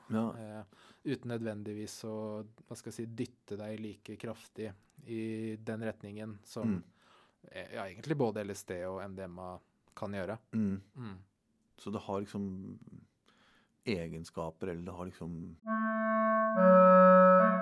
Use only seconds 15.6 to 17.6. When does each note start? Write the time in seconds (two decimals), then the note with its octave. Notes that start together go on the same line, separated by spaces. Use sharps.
15.65 A3
16.56 F#3
17.39 A3